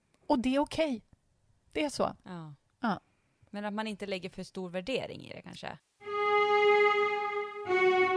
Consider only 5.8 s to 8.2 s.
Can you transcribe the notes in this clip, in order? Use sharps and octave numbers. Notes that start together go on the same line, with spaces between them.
G#4
F#4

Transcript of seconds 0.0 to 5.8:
Och det är okej. Det är så. ja. Ja. Men att man inte lägger för stor värdering i det kanske?